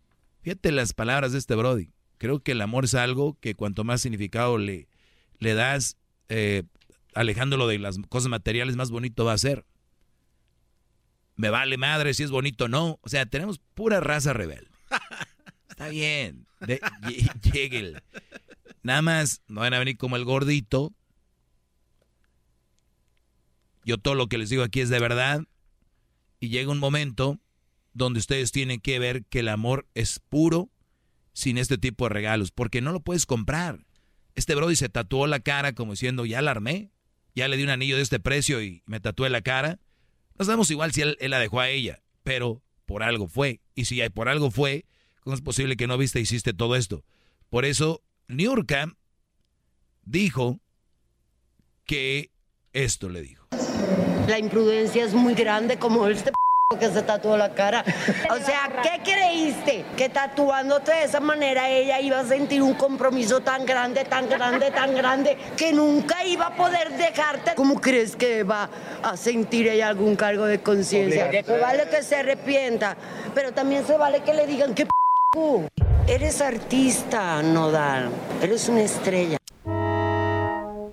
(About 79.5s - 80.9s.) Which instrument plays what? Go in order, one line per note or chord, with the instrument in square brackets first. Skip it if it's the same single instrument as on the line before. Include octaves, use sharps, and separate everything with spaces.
[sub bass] G2 [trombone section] G#3 [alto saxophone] E4 [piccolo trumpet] A#5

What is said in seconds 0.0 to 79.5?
Fíjate las palabras de este Brody. Creo que el amor es algo que cuanto más significado le, le das, eh, alejándolo de las cosas materiales, más bonito va a ser. Me vale madre si es bonito o no. O sea, tenemos pura raza rebelde. Está bien. De, Nada más, no van a venir como el gordito. Yo todo lo que les digo aquí es de verdad. Y llega un momento donde ustedes tienen que ver que el amor es puro sin este tipo de regalos, porque no lo puedes comprar. Este Brody se tatuó la cara como diciendo, ya la armé, ya le di un anillo de este precio y me tatué la cara. No sabemos igual si él, la dejó a ella, pero por algo fue. Y si por algo fue, ¿cómo es posible que no viste e hiciste todo esto? Por eso, Niurka dijo que esto le dijo. La imprudencia es muy grande como este que se tatuó la cara. O sea, ¿qué creíste? Que tatuándote de esa manera ella iba a sentir un compromiso tan grande, tan grande, tan grande, que nunca iba a poder dejarte. ¿Cómo crees que va a sentir ella algún cargo de conciencia? Se vale que se arrepienta, pero también se vale que le digan que eres artista, Nodal. Eres una estrella.